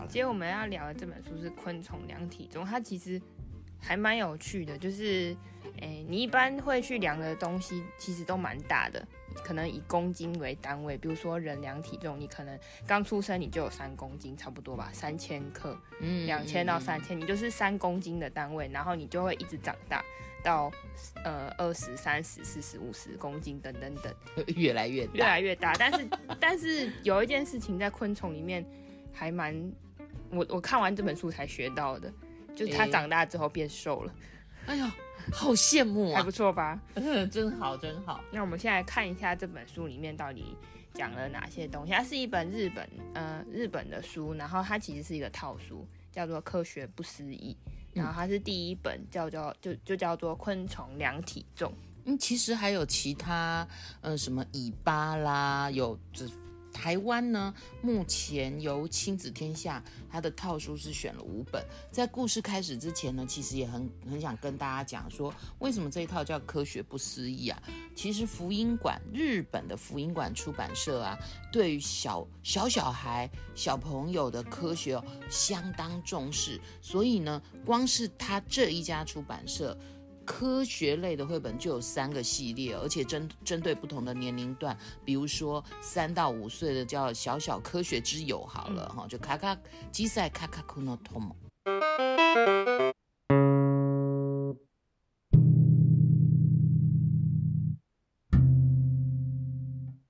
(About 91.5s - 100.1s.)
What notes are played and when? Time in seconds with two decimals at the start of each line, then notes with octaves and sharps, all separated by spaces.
91.66 G3
91.81 D#4
91.98 C4
92.17 E4
92.35 A#3
92.46 G3
92.66 B3
92.79 C3
93.30 C#3
95.33 G2 B2 D#3 E3
98.33 E2 C3